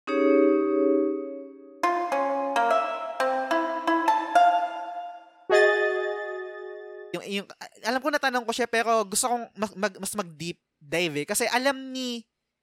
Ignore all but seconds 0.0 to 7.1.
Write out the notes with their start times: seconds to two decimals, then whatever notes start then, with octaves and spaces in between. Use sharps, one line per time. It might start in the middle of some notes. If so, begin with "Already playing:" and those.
0.07 C#4 D#4 G4 G#4 C#5
1.83 F4
2.12 C#4
2.56 A#3
2.71 E5
3.20 C4
3.51 E4
3.87 E4
4.08 A5
4.35 F5
5.50 F#4 G#4 D#5 A6